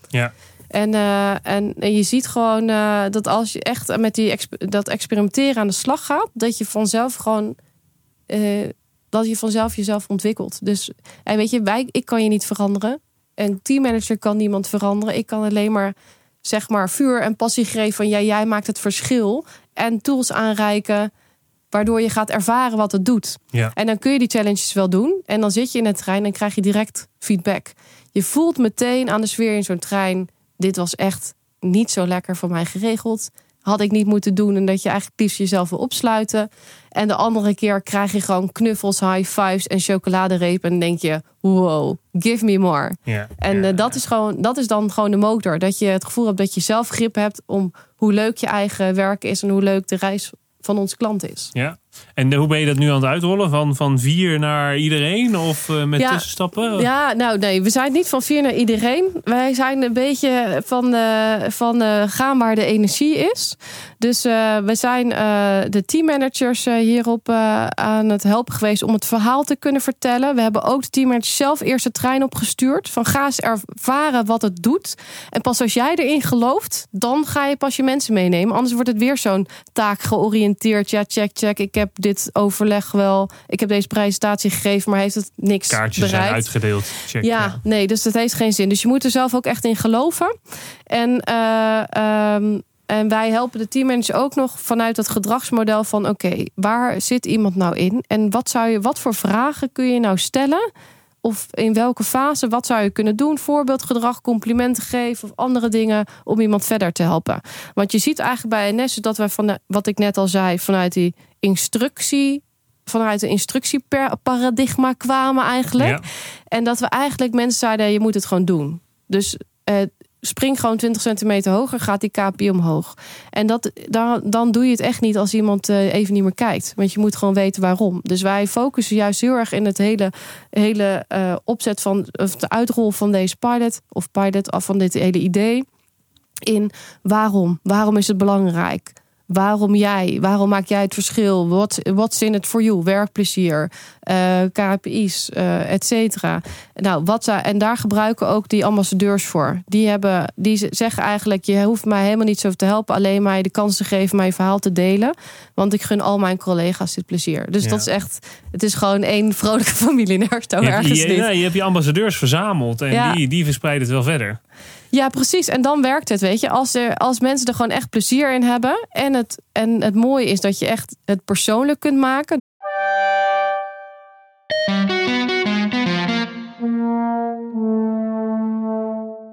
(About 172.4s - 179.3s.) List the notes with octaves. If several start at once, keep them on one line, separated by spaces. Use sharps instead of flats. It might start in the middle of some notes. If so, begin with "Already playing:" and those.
D5 G5
D#5
G3
F#4
B3
F#4
G#3
B3
F3
A#3
A#3
A3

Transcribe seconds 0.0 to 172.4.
ja. En, eh, en, en je ziet gewoon eh, dat als je echt met die exp- dat experimenteren aan de slag gaat, dat je vanzelf gewoon dat je vanzelf jezelf ontwikkelt. Dus en weet je, wij, ik kan je niet veranderen. Een teammanager kan niemand veranderen. Ik kan alleen maar zeg maar vuur en passie geven van ja, jij maakt het verschil en tools aanreiken waardoor je gaat ervaren wat het doet. Ja. En dan kun je die challenges wel doen. En dan zit je in het trein en krijg je direct feedback. Je voelt meteen aan de sfeer in zo'n trein. Dit was echt niet zo lekker voor mij geregeld. Had ik niet moeten doen. En dat je eigenlijk liefst jezelf wil opsluiten. En de andere keer krijg je gewoon knuffels, high fives en chocoladereep. En denk je, wow, give me more. Ja. En Ja, eh, dat, is gewoon, dat is dan gewoon de motor. Dat je het gevoel hebt dat je zelf grip hebt om hoe leuk je eigen werk is. En hoe leuk de reis van ons klant is. Ja. En hoe ben je dat nu aan het uitrollen? Van, van vier naar iedereen? Of eh, met Ja. tussenstappen? Ja, nou nee, we zijn niet van vier naar iedereen. Wij zijn een beetje van, de, van de gaan waar de energie is. Dus eh, we zijn eh, de teammanagers eh, hierop eh, aan het helpen geweest om het verhaal te kunnen vertellen. We hebben ook de teammanagers zelf eerst de trein opgestuurd. Van ga eens ervaren wat het doet. En pas als jij erin gelooft, dan ga je pas je mensen meenemen. Anders wordt het weer zo'n taak georiënteerd. Ja, check, check. Ik heb dit overleg wel. Ik heb deze presentatie gegeven, maar heeft het niks Kaartjes zijn uitgedeeld. Check, Ja, nee, dus dat heeft geen zin. Dus je moet er zelf ook echt in geloven. En, eh, ehm, en wij helpen de teammanager ook nog vanuit het gedragsmodel van... oké, waar zit iemand nou in? En wat, zou je, wat voor vragen kun je nou stellen? Of in welke fase, wat zou je kunnen doen? Voorbeeldgedrag, complimenten geven of andere dingen... om iemand verder te helpen. Want je ziet eigenlijk bij NS dat wij van de, wat ik net al zei... vanuit die instructie vanuit een instructieparadigma kwamen eigenlijk. Ja. En dat we eigenlijk mensen zeiden, je moet het gewoon doen. Dus eh, spring gewoon 20 centimeter hoger, gaat die KPI omhoog. En dat, dan, dan doe je het echt niet als iemand eh, even niet meer kijkt. Want je moet gewoon weten waarom. Dus wij focussen juist heel erg in het hele, hele eh, opzet van of de uitrol van deze pilot. Of pilot af van dit hele idee. In waarom? Waarom is het belangrijk? Waarom jij? Waarom maak jij het verschil? Wat what's in it for you? Werkplezier, eh, KPI's, eh et cetera. Nou, wat en daar gebruiken ook die ambassadeurs voor. Die, hebben, die zeggen eigenlijk: je hoeft mij helemaal niet zo te helpen, alleen mij de kans te geven mijn verhaal te delen. Want ik gun al mijn collega's dit plezier. Dus Ja. dat is echt, het is gewoon één vrolijke familie hebt, ergens je, niet. ja, je hebt je ambassadeurs verzameld en Ja. die, die verspreiden het wel verder. Ja, precies. En dan werkt het, weet je. Als, er, als mensen er gewoon echt plezier in hebben. En het, en het mooie is dat je echt het persoonlijk kunt maken.